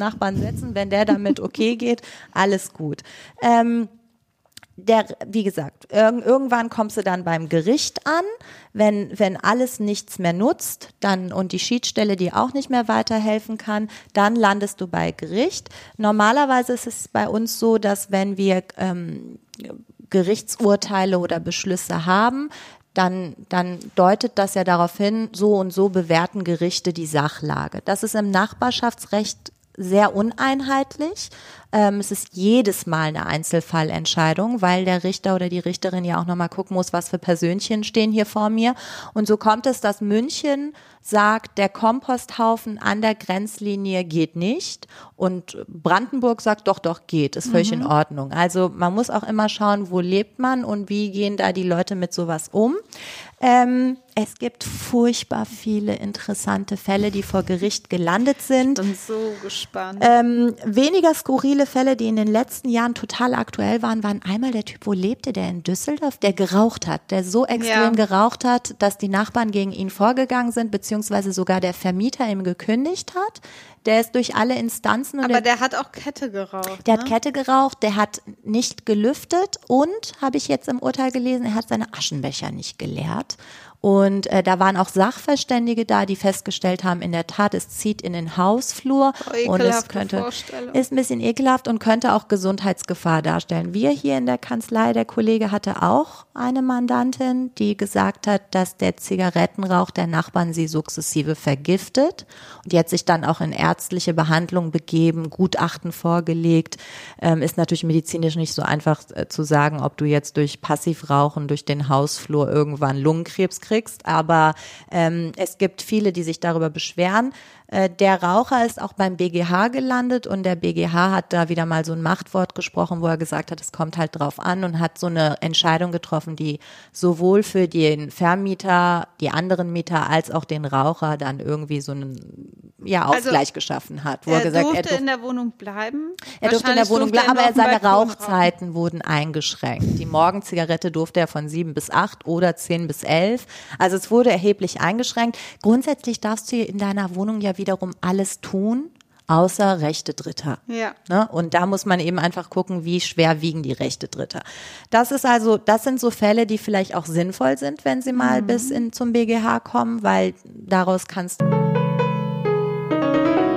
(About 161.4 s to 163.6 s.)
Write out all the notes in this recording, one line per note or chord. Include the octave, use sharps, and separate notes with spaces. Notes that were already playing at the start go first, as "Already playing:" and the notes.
Already playing: C#3 E3 G#3 C#5
A4
B4
B4
G#4
D#4
C#4
D#4
E4
F#4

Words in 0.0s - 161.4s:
Nachbarn setzen. Wenn der damit okay geht, alles gut. Ähm, der, wie gesagt, irg irgendwann kommst du dann beim Gericht an, wenn, wenn alles nichts mehr nutzt, dann und die Schiedsstelle dir auch nicht mehr weiterhelfen kann, dann landest du bei Gericht. Normalerweise ist es bei uns so, dass wenn wir ähm, Gerichtsurteile oder Beschlüsse haben, dann, dann deutet das ja darauf hin, so und so bewerten Gerichte die Sachlage. Das ist im Nachbarschaftsrecht sehr uneinheitlich. Ähm, es ist jedes Mal eine Einzelfallentscheidung, weil der Richter oder die Richterin ja auch nochmal gucken muss, was für Persönchen stehen hier vor mir. Und so kommt es, dass München sagt, der Komposthaufen an der Grenzlinie geht nicht und Brandenburg sagt, doch, doch, geht, ist völlig in Ordnung. Also man muss auch immer schauen, wo lebt man und wie gehen da die Leute mit sowas um. Ähm, es gibt furchtbar viele interessante Fälle, die vor Gericht gelandet sind. bin so gespannt. Ähm, weniger skurrile Fälle, die in den letzten Jahren total aktuell waren, waren einmal der Typ, wo lebte der in Düsseldorf, der geraucht hat, der so extrem Ja. geraucht hat, dass die Nachbarn gegen ihn vorgegangen sind, beziehungsweise sogar der Vermieter ihm gekündigt hat. Der ist durch alle Instanzen und Aber der, der hat auch Kette geraucht. der ne? hat Kette geraucht, der hat nicht gelüftet und, habe ich jetzt im Urteil gelesen, er hat seine Aschenbecher nicht geleert. Und äh, da waren auch Sachverständige da, die festgestellt haben, in der Tat, es zieht in den Hausflur Oh, und es könnte, ist ein bisschen ekelhaft und könnte auch Gesundheitsgefahr darstellen. Wir hier in der Kanzlei, der Kollege hatte auch eine Mandantin, die gesagt hat, dass der Zigarettenrauch der Nachbarn sie sukzessive vergiftet. Und die hat sich dann auch in ärztliche Behandlung begeben, Gutachten vorgelegt. Ähm, ist natürlich medizinisch nicht so einfach äh, zu sagen, ob du jetzt durch Passivrauchen durch den Hausflur irgendwann Lungenkrebs kriegst. Aber ähm, es gibt viele, die sich darüber beschweren. Äh, Der Raucher ist auch beim BGH gelandet und der BGH hat da wieder mal so ein Machtwort gesprochen, wo er gesagt hat, es kommt halt drauf an und hat so eine Entscheidung getroffen, die sowohl für den Vermieter, die anderen Mieter als auch den Raucher dann irgendwie so einen ja, Ausgleich geschaffen hat, wo er, er gesagt durfte er durfte in der Wohnung bleiben. er durfte in der Wohnung bleiben, aber er, seine rauchen. Rauchzeiten wurden eingeschränkt. Die Morgenzigarette durfte er von sieben bis acht oder zehn bis elf. Also es wurde erheblich eingeschränkt. Grundsätzlich darfst du in deiner Wohnung ja wiederum alles tun, außer Rechte Dritter. Ja. Ne? Und da muss man eben einfach gucken, wie schwer wiegen die Rechte Dritter. Das ist also, das sind so Fälle, die vielleicht auch sinnvoll sind, wenn sie mal bis in, zum BGH kommen, weil daraus kannst